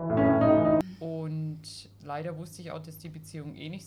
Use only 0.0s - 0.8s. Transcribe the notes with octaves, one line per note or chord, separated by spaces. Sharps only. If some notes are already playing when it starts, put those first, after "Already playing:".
Already playing: E3
A2
C#4
A2
A2 D#4
E3
D#4